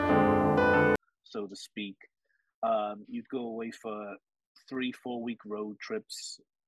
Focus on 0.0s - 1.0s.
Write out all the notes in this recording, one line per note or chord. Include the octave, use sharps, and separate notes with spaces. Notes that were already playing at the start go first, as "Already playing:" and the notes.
Already playing: F2 D4
D3 G#3 C4
F2
D3 G#3
F2 B4
D3 G#3 A4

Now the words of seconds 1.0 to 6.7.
so to speak. Um, you'd go away for three, four week road trips,